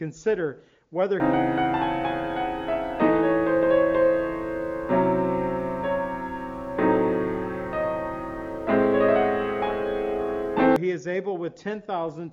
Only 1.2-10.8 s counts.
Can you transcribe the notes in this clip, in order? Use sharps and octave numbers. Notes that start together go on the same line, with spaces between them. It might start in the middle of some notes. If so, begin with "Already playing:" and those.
Already playing: C#3 E3 C4 D#4
F#5
F#5
A5
G#5
G#5
F#5
E5
E3 A3 D#4 D#5
C#5
C5
C5
C#5
C5
C3 F#3 C#4 E4
C#5
A2 F#3 A3 C4 D#4
D#5
A2 G#3 C4 E5
C#5
D#5
E5
F#5
G#5
E3 A3 C4 A5